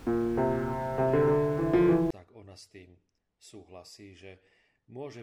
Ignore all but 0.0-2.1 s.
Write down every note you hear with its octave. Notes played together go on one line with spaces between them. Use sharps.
A#2
C3
C3
D3
D3
E3
F3
E3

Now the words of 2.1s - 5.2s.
tak ona s tým súhlasí, že môže